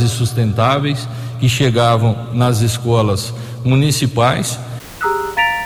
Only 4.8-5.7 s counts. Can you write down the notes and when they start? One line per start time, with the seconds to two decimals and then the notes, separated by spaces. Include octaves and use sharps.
5.01 G4 G#4 A#5 D#6 E6 F#6
5.37 F5 A#5 A6 B6 D7 F7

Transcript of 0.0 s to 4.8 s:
e sustentáveis que chegavam nas escolas municipais